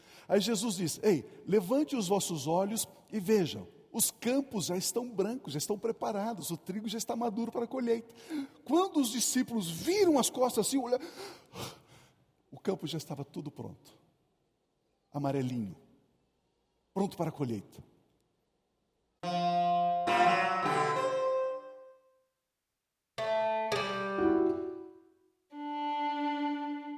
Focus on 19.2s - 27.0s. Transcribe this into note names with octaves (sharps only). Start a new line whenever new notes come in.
F3
A#2 G3 F4
F#3
B2 D3 G4
C5
A3
G3 G#3
E4 F#4
D4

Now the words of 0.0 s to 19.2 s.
Aí Jesus diz: Ei, levante os vossos olhos e vejam, os campos já estão brancos, já estão preparados, o trigo já está maduro para a colheita. Quando os discípulos viram as costas assim, olha, o campo já estava tudo pronto, amarelinho pronto para a colheita.